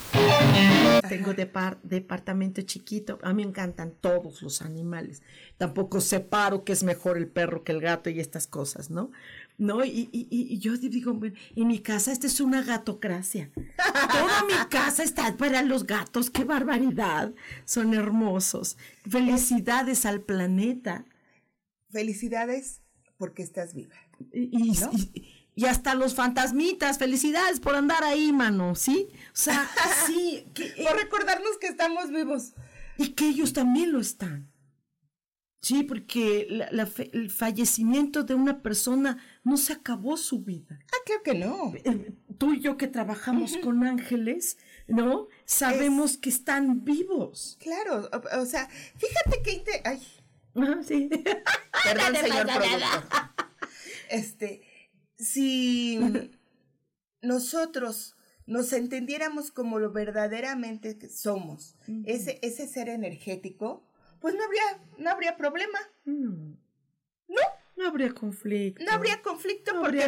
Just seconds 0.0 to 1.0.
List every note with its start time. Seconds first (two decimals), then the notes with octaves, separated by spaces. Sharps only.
0.15 B2 G#4
0.29 D5 A5
0.40 A#2 C#3
0.54 G3
0.69 D#3 C#4
0.81 A#3 D5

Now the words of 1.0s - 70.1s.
tengo departamento chiquito. A mí me encantan todos los animales. Tampoco separo que es mejor el perro que el gato y estas cosas, ¿no? No, y, y, y yo digo, en mi casa esta es una gatocracia. Toda mi casa está para los gatos, qué barbaridad. Son hermosos. Felicidades al planeta. Felicidades porque estás viva. y, y hasta los fantasmitas, felicidades por andar ahí, mano, ¿sí? O sea, sí. por recordarnos que estamos vivos. Y que ellos también lo están. Sí, porque el fallecimiento de una persona no se acabó su vida. Ah, creo que no. Eh, tú y yo que trabajamos con ángeles, ¿no? Sabemos que están vivos. Claro, o, sea, fíjate que... Ay. sí. Perdón, señor productor. Este, si nosotros nos entendiéramos como lo verdaderamente somos, ese, ese ser energético, pues no habría, no habría problema. No. ¿No? No habría conflicto. No habría conflicto porque